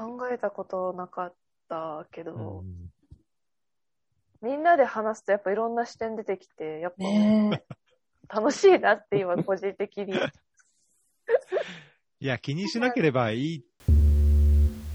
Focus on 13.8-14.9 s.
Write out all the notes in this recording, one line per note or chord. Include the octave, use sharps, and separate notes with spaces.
D2